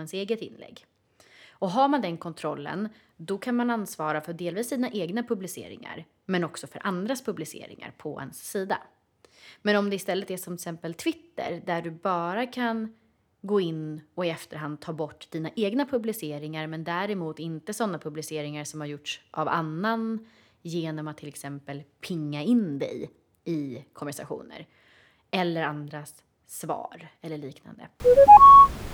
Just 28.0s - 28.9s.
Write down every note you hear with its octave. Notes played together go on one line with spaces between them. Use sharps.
B4
C#5
G#5
C#6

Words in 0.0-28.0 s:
ens eget inlägg. Och har man den kontrollen, då kan man ansvara för delvis sina egna publiceringar, men också för andras publiceringar på ens sida. Men om det istället är som till exempel Twitter, där du bara kan gå in och i efterhand ta bort dina egna publiceringar, men däremot inte sådana publiceringar som har gjorts av annan genom att till exempel pinga in dig i konversationer eller andras svar eller liknande.